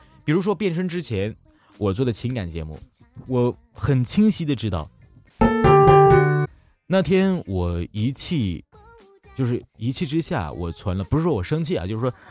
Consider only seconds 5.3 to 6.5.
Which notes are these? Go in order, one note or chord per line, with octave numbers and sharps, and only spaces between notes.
A#3 A4
D3 G4
D3 G4
D3 F#4